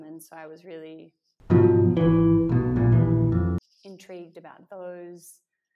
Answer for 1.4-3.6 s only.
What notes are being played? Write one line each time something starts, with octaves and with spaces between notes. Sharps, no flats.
G#2 B2 F3 F#3
G#1 E3
B1 B2
A#1 A#2
A#1 D#2 E3
F2